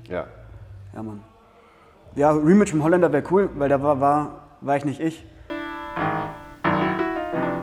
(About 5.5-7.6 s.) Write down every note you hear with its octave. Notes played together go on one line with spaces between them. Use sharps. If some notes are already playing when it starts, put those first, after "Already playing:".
Already playing: D4 E4
A1 G#2 D#3
G#1 F#2 D#3 D4 E4
E4 F#4
E4 F#4
D#4 F4
F2 C3 E3 D#4
D4